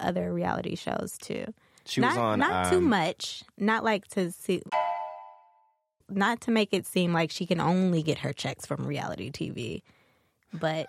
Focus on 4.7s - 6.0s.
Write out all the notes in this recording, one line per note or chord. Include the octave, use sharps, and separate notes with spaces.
D#5 F5 G5 A5 B5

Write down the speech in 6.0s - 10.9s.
not to make it seem like she can only get her checks from reality TV. But